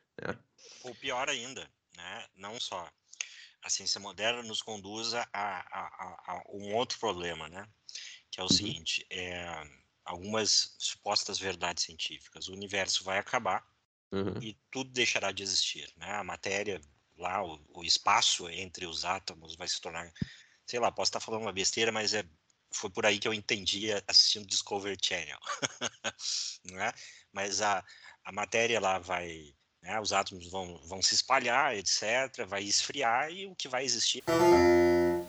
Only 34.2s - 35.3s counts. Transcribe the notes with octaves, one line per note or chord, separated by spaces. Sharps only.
E3
F3
F2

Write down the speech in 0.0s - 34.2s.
Né? Ou pior ainda, né? não só a ciência moderna nos conduz a, a, a, a um outro problema, né? que é o uhum. seguinte, é, algumas supostas verdades científicas. O universo vai acabar uhum. e tudo deixará de existir. Né? A matéria, lá, o, o, espaço entre os átomos vai se tornar. Sei lá, posso estar falando uma besteira, mas é, foi por aí que eu entendi assistindo Discovery Channel. né? Mas a, a matéria lá vai. Né, os átomos vão, vão se espalhar, etc., vai esfriar e o que vai existir